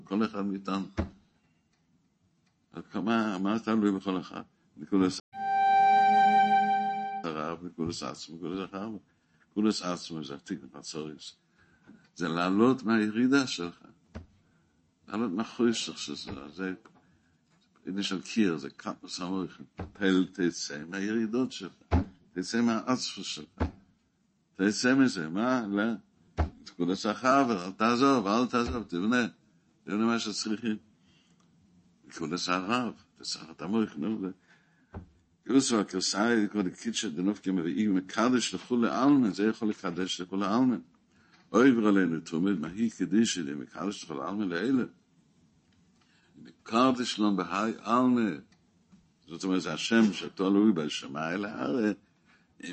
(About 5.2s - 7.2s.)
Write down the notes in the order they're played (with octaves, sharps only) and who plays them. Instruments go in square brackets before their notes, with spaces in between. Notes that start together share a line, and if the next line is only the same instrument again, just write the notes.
[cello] G#3 G5